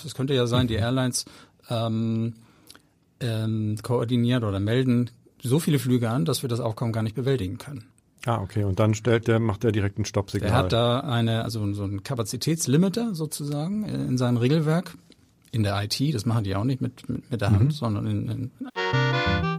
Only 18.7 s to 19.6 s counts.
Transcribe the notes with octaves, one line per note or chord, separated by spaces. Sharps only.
F#3 A#4
C3 D4 A#4
D4 F4 B4
E2 G2
E3 G4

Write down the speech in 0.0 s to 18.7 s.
Es könnte ja sein, die mhm. Airlines ähm, ähm, koordinieren oder melden so viele Flüge an, dass wir das Aufkommen gar nicht bewältigen können. Ah, okay. Und dann stellt der, macht er direkt ein Stoppsignal. Er hat da eine, also so ein Kapazitätslimiter sozusagen in seinem Regelwerk in der IT, das machen die auch nicht mit, mit, mit der Hand, mhm. sondern in, in,